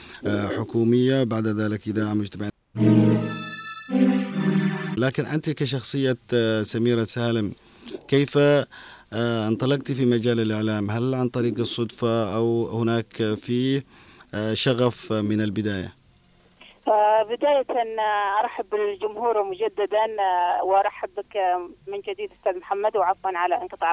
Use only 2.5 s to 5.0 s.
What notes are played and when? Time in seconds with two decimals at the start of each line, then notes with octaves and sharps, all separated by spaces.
2.74 A#2 E3 G#3 A3 D#4
3.17 E6 A6
3.87 G3 B3 C4
4.29 D#3 F#3 G3 A6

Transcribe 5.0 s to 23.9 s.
لكن أنت كشخصية سميرة سالم كيف انطلقت في مجال الإعلام؟ هل عن طريق الصدفة أو هناك في شغف من البداية؟ بداية آه، أرحب بالجمهور مجددا آه، وأرحب بك آه، من جديد أستاذ محمد وعفوا على انقطاع